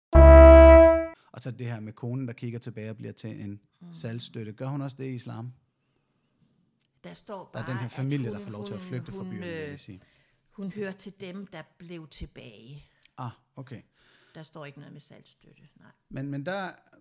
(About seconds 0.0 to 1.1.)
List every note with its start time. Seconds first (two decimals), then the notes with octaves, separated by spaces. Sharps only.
0.15 C#2 E4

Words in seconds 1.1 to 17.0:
Og så det her med konen, der kigger tilbage og bliver til en mm. salgstøtte. Gør hun også det i islam? Der står Der bare, er den her familie, hun, der får lov til at hun- flygte fra hun, byerne, vil øh, jeg sige. Hun hører til dem, der blev tilbage. Ah, okay. Der står ikke noget med salgstøtte, nej. Men, men der,